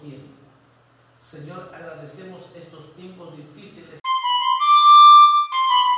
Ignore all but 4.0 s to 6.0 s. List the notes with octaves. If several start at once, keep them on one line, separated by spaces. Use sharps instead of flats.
C6
B5
C6
D6
C6
B5